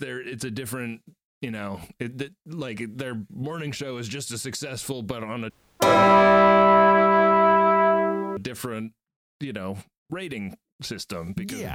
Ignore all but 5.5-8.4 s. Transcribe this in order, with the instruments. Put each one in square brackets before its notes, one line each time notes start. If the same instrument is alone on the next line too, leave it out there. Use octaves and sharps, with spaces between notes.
[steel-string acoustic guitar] G3 [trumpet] E4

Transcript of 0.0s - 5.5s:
There, it's a different. You know, it, it, like their morning show is just as successful, but on a